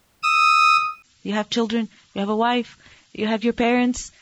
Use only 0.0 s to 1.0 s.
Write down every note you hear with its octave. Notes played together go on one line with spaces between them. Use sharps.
D#6 E6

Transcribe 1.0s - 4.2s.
You have children, you have a wife, you have your parents.